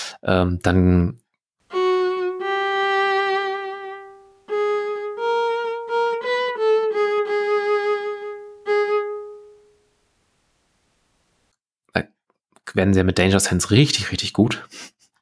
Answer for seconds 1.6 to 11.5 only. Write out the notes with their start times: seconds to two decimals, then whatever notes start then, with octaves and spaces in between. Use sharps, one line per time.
1.72 F#4
2.42 G4
4.50 G#4
5.19 A#4
5.89 A#4
6.24 B4
6.59 A4
6.93 G#4
7.28 G#4
8.67 G#4